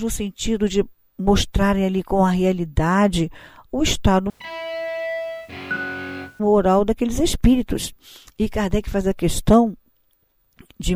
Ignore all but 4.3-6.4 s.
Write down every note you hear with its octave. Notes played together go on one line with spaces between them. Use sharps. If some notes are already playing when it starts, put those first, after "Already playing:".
E5 B5
F#2 C#3
F#6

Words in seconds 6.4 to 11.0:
moral daqueles espíritos. E Kardec faz a questão de